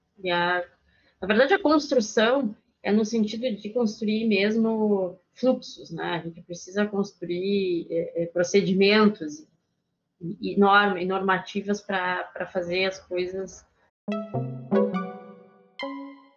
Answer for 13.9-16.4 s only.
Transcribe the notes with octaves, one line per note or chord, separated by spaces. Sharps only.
G#3 E5
C3 A#3
G3 G#3 F4 G4 B4 C#5
F#3 F#5 D6
C#4 B5 C6